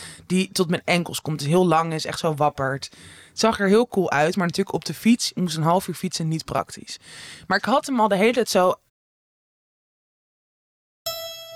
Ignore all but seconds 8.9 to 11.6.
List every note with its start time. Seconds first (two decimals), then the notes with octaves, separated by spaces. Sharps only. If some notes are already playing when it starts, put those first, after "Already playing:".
11.06 E5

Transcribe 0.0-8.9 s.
Die tot mijn enkels komt. Het is heel lang, is echt zo wapperd. Het zag er heel cool uit, maar natuurlijk op de fiets. Ik moest een half uur fietsen, niet praktisch. Maar ik had hem al de hele tijd zo,